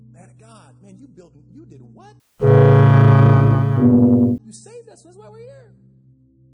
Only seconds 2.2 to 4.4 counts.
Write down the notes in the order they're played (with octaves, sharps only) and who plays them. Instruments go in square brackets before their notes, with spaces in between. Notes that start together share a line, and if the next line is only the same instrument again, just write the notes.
[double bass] A2 C#3 [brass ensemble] G#4 B4
[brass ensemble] A#1
G2 A#2 B3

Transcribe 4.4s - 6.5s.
You saved us. That's why we're here.